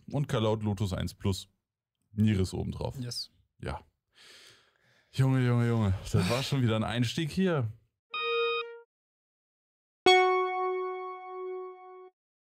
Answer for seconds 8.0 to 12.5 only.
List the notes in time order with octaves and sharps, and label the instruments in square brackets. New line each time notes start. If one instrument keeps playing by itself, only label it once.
[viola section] A#4 [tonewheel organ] D#6
[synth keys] F#4 C#6